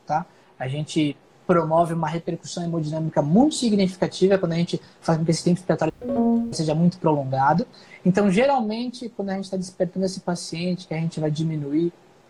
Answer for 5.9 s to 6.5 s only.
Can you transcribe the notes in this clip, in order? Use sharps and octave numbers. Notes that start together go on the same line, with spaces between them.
B3
C#5
A#3